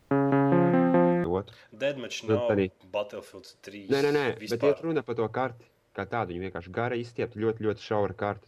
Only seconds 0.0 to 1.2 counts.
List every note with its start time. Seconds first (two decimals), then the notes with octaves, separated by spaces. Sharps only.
0.11 C#3
0.32 C#3
0.52 F3
0.73 C4
0.94 F3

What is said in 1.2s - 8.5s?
otru. Deadmatch Nu, nav arī- Battlefield 3. Nē, nē, nē, bet vispār. iet runa par to karti. Kā tādu viņa vienkārši gara izstiepta, ļoti, ļoti šaura karte.